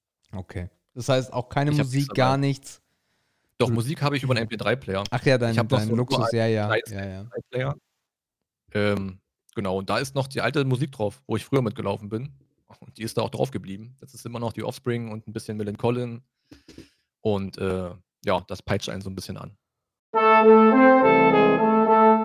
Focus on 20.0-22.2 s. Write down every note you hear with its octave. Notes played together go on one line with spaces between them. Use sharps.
A3 A4
A3 A4
C4 C5
C2 C3 E3 A3 A4
G#3 G#4
A3 A4
A3 A4